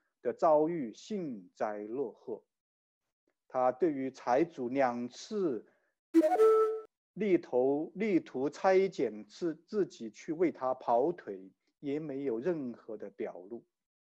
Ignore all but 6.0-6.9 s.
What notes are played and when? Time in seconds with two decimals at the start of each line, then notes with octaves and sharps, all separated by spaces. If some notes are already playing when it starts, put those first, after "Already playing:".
6.14 E4
6.22 D#5
6.30 F#5
6.37 A4